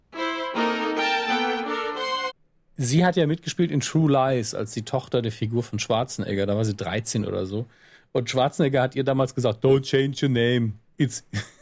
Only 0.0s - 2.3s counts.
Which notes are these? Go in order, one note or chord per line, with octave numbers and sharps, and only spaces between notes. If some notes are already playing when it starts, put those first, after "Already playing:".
E4 C5
A#3 C4 D#4 A4 A#4
A#4 G5 A5
A#3 B3 A4 G5
D4 A4 A#4
C5 F#5 C6